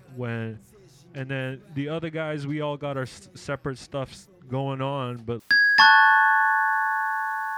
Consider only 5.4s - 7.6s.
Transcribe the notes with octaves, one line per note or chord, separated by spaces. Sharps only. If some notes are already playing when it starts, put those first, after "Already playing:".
G#6
A5 C#6 F#6 A6